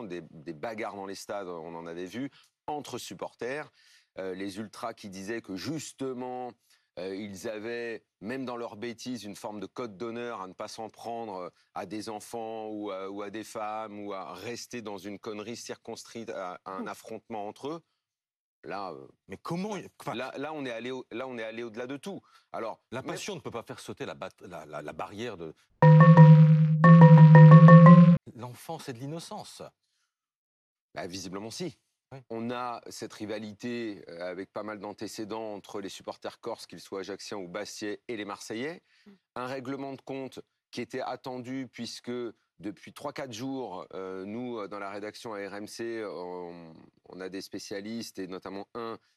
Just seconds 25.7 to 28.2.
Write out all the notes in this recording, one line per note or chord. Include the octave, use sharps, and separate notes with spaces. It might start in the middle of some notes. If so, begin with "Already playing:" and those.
D#3
E3
D#3
E3
D#3
D#3
D#3
E3
E3
F3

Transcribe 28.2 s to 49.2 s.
l'enfance et de l'innocence. Bah, visiblement, si. On a cette rivalité euh, avec pas mal d'antécédents entre les supporters corses, qu'ils soient ajacciens ou bastiais, et les Marseillais. Mm. Un règlement de compte qui était attendu puisque depuis 3-4 jours, euh, nous, dans la rédaction à RMC, on, on, a des spécialistes, et notamment un